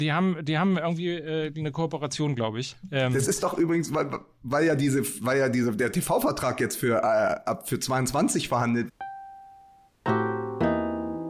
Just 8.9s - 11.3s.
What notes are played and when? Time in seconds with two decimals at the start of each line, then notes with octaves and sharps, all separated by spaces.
9.01 G5
10.06 A2 C4 F#4 G4 A5 A#5
10.61 E2 E3 A#3 D#4